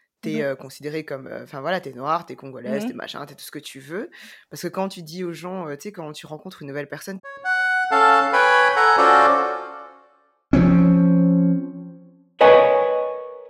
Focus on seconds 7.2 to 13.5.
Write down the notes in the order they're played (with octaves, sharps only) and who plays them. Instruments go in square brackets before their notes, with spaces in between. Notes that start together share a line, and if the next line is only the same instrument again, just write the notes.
[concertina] C#5
F#5
C#4 A4 F5 A5
B4 C#5 G5 G#5 B5
A4 F#5 G#5 A#5
C#4 F4 F#4 A4 C5 D5
[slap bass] F3 C4 C#4
[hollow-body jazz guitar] A#4 B4 C#5 D#5 G#5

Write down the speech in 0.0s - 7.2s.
t'es mmh. considéré comme, enfin voilà, t'es noir, t'es congolaise, mmh. t'es machin, t'es tout ce que tu veux. Parce que quand tu dis aux gens, tu sais, quand tu rencontres une nouvelle personne